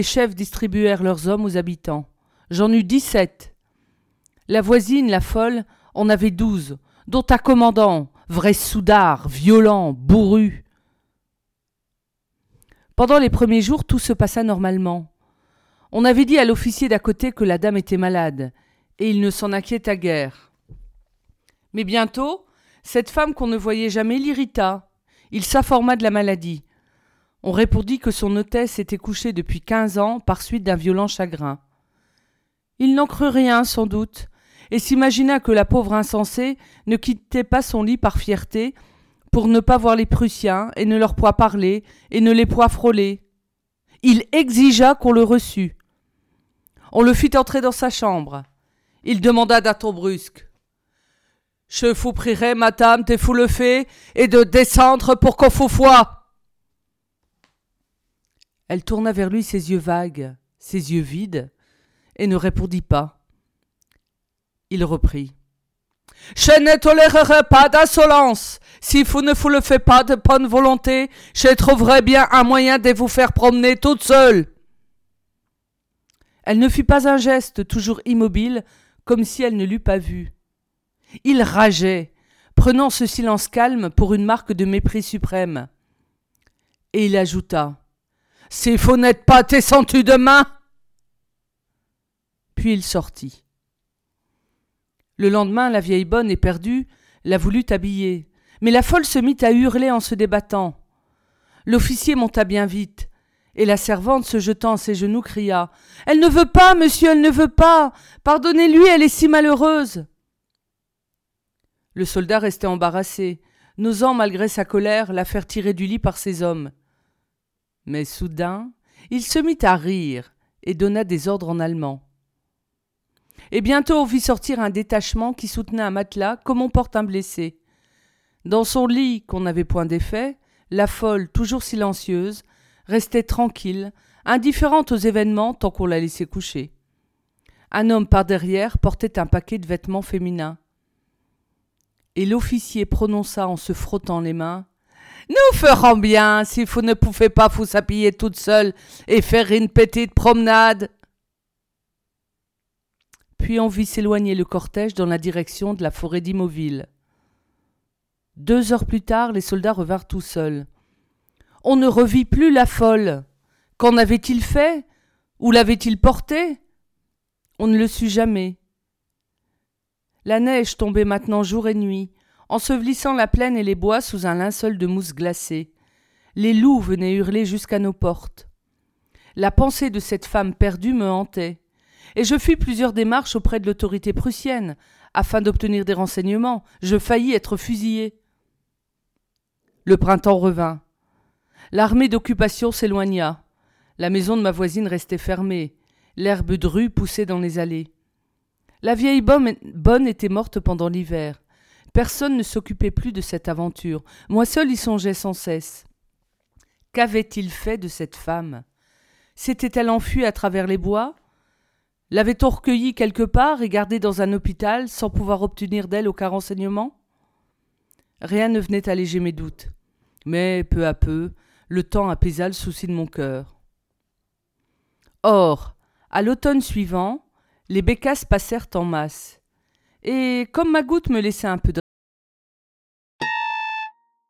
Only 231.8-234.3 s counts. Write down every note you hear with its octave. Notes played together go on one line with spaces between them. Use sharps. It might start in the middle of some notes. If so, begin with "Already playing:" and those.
A5 A#5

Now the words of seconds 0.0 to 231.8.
chefs distribuèrent leurs hommes aux habitants. J'en eus dix-sept. La voisine, la folle, en avait douze, dont un commandant, vrai soudard, violent, bourru. Pendant les premiers jours, tout se passa normalement. On avait dit à l'officier d'à côté que la dame était malade, et il ne s'en inquiéta guère. Mais bientôt, cette femme qu'on ne voyait jamais l'irrita. Il s'informa de la maladie. On répondit que son hôtesse était couchée depuis quinze ans par suite d'un violent chagrin. Il n'en crut rien, sans doute, et s'imagina que la pauvre insensée ne quittait pas son lit par fierté pour ne pas voir les Prussiens et ne leur point parler et ne les point frôler. Il exigea qu'on le reçût. On le fit entrer dans sa chambre. Il demanda d'un ton brusque. Je vous prierai, madame, de vous lever et de descendre pour qu'on vous. Elle tourna vers lui ses yeux vagues, ses yeux vides, et ne répondit pas. Il reprit. Je ne tolérerai pas d'insolence. Si vous ne vous le faites pas de bonne volonté, je trouverai bien un moyen de vous faire promener toute seule. Elle ne fit pas un geste, toujours immobile, comme si elle ne l'eût pas vu. Il rageait, prenant ce silence calme pour une marque de mépris suprême. Et il ajouta. Si vous n'êtes pas descendu demain, puis il sortit. Le lendemain, la vieille bonne, éperdue, la voulut habiller, mais la folle se mit à hurler en se débattant. L'officier monta bien vite, et la servante, se jetant à ses genoux, cria. Elle ne veut pas, monsieur, elle ne veut pas. Pardonnez lui, elle est si malheureuse. Le soldat restait embarrassé, n'osant, malgré sa colère, la faire tirer du lit par ses hommes. Mais soudain, il se mit à rire et donna des ordres en allemand et bientôt on vit sortir un détachement qui soutenait un matelas comme on porte un blessé. Dans son lit qu'on n'avait point défait, la folle, toujours silencieuse, restait tranquille, indifférente aux événements tant qu'on la laissait coucher. Un homme par derrière portait un paquet de vêtements féminins. Et l'officier prononça en se frottant les mains. Nous ferons bien si vous ne pouvez pas vous habiller toute seule et faire une petite promenade. Puis on vit s'éloigner le cortège dans la direction de la forêt d'Imoville. Deux heures plus tard, les soldats revinrent tout seuls. On ne revit plus la folle. Qu'en avait-il fait? Où l'avait-il porté On ne le sut jamais. La neige tombait maintenant jour et nuit, ensevelissant la plaine et les bois sous un linceul de mousse glacée. Les loups venaient hurler jusqu'à nos portes. La pensée de cette femme perdue me hantait, et je fis plusieurs démarches auprès de l'autorité prussienne, afin d'obtenir des renseignements. Je faillis être fusillé. Le printemps revint. L'armée d'occupation s'éloigna. La maison de ma voisine restait fermée. L'herbe de rue poussait dans les allées. La vieille bonne était morte pendant l'hiver. Personne ne s'occupait plus de cette aventure. Moi seul y songeais sans cesse. Qu'avait-il fait de cette femme? S'était-elle enfuie à travers les bois? L'avait-on recueillie quelque part et gardée dans un hôpital sans pouvoir obtenir d'elle aucun renseignement? Rien ne venait alléger mes doutes. Mais peu à peu, le temps apaisa le souci de mon cœur. Or, à l'automne suivant, les bécasses passèrent en masse. Et comme ma goutte me laissait un peu de